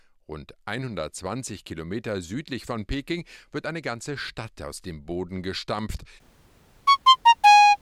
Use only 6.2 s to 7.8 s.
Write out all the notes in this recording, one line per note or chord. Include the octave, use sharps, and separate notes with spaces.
C#6
C6
A#5
G#5